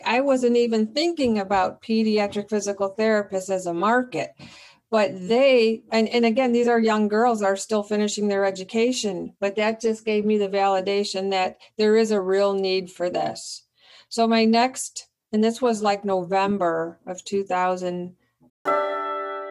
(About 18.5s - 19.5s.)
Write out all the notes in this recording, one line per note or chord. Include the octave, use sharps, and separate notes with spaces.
D4 G4 D5 E5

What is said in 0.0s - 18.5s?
I wasn't even thinking about pediatric physical therapists as a market. But they, and, and again, these are young girls are still finishing their education, but that just gave me the validation that there is a real need for this. So my next, and this was like November of 2000